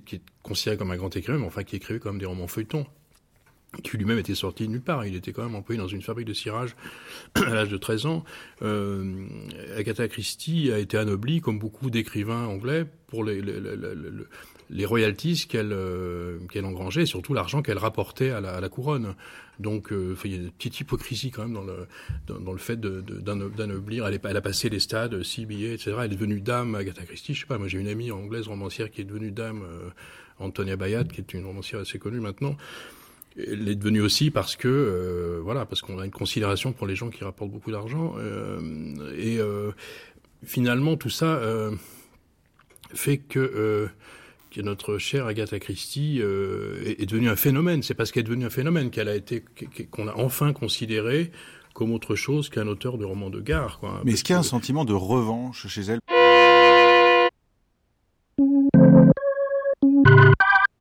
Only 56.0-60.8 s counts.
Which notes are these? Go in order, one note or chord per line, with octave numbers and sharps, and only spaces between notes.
F4 B4
C#4
D3 F3 A3 C4 C5
C#5
C#4
A2 C#3 G4 B5 C6 F#6
G5 B5 D6 G6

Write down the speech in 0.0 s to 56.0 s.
qui est considéré comme un grand écrivain, mais enfin qui écrivait comme des romans feuilletons qui lui-même était sorti de nulle part. Il était quand même employé dans une fabrique de cirage à l'âge de 13 ans. Euh, Agatha Christie a été anoblie, comme beaucoup d'écrivains anglais, pour les, les, les, les royalties qu'elle euh, qu'elle engrangeait, et surtout l'argent qu'elle rapportait à la, couronne. Donc, euh, il y a une petite hypocrisie quand même dans le dans, le fait d'anoblir. Elle, elle, a passé les stades, six billets, etc. Elle est devenue dame, Agatha Christie. Je sais pas, moi j'ai une amie anglaise romancière qui est devenue dame, euh, Antonia Bayat, qui est une romancière assez connue maintenant elle est devenue aussi parce que euh, voilà parce qu'on a une considération pour les gens qui rapportent beaucoup d'argent euh, et euh, finalement tout ça euh, fait que que notre chère Agatha Christie euh, est, est devenue un phénomène. C'est parce qu'elle est devenue un phénomène qu'elle a été qu'on a enfin considéré comme autre chose qu'un auteur de roman de gare. Quoi, Mais est-ce qu'il y a un sentiment de revanche chez elle?